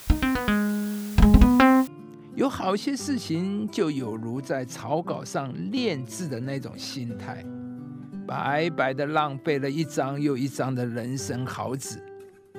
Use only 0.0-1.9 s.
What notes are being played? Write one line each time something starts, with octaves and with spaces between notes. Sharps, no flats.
D#4
C4
B3
G#3
G3
G#3
C4
B3
C4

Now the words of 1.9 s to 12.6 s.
有好些事情就有如在草稿上练字的那种心态，白白的浪费了一张又一张的人生好纸。